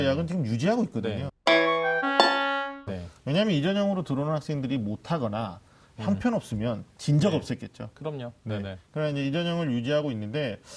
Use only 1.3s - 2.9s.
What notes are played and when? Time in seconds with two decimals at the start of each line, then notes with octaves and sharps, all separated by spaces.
1.47 E3 C#5
1.67 C#6
1.84 G5
2.03 C#4
2.20 A5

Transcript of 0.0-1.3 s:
대학은 지금 유지하고 있거든요.